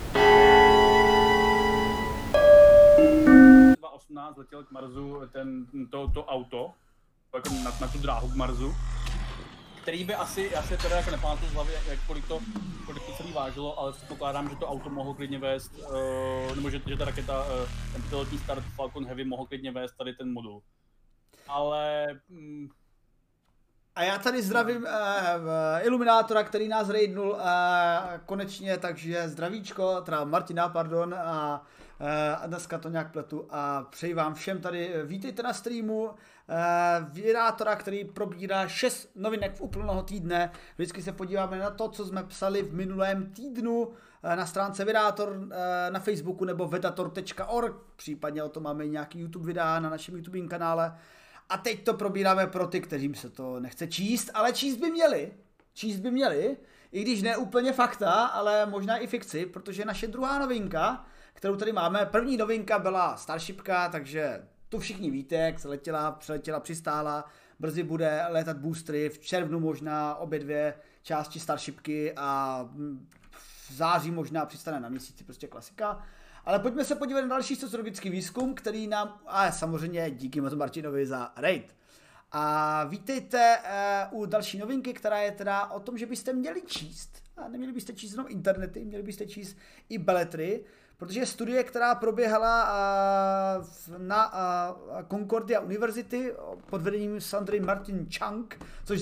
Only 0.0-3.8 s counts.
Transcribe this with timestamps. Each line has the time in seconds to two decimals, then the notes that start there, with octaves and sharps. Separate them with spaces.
0.15 A3 C#4 F#4 G#4 G5 A5 B5
2.34 D5
2.98 D#4
3.27 C4